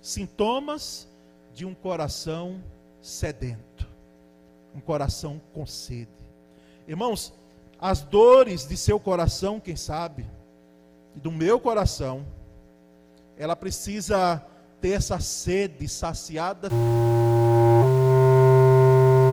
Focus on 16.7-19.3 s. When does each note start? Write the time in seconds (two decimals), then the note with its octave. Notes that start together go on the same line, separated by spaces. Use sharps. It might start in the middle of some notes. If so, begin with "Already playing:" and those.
Already playing: A#2
17.82 C3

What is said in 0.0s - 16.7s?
sintomas de um coração sedento, um coração com sede. Irmãos, as dores de seu coração, quem sabe, e do meu coração, ela precisa ter essa sede saciada